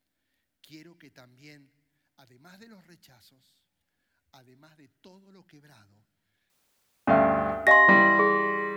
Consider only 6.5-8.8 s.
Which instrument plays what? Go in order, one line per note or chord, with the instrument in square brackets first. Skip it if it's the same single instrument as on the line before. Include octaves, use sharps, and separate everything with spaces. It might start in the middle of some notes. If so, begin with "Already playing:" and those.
[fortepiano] D2 G2 F5 [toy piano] C#4 E5
[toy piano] G4 D#5 F5 [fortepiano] G#5 [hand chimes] C6 A#6
[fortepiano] E3 G3
[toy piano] G#4